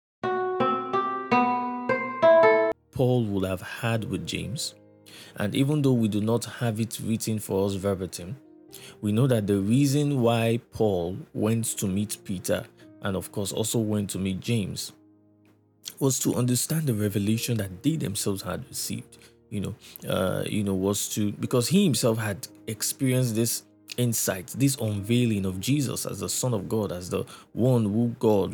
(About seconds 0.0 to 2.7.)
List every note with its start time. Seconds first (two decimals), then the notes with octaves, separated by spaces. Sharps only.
0.23 F#4
0.60 C4
0.93 G4
1.31 B3
1.89 C5
2.22 E4
2.43 A4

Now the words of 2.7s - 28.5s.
Paul would have had with James. And even though we do not have it written for us verbatim, we know that the reason why Paul went to meet Peter and, of course, also went to meet James was to understand the revelation that they themselves had received. You know, uh, you know, was to because he himself had experienced this insight, this unveiling of Jesus as the Son of God, as the one who God